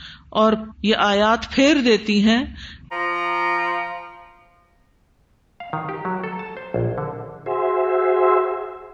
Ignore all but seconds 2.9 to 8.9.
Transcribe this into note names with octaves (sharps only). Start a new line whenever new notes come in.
F3 A#5
F5
D#3
G4
F#3
A4
A5
C5
A#1
D3
F#4 G#4 C5 E5